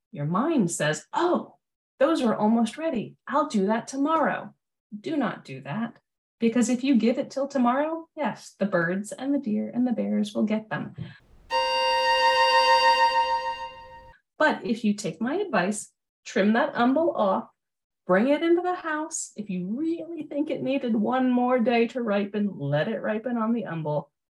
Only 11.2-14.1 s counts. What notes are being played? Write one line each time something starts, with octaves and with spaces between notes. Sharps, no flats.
C5 A#5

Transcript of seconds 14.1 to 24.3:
But if you take my advice, trim that umbel off, bring it into the house. If you really think it needed one more day to ripen, let it ripen on the umbel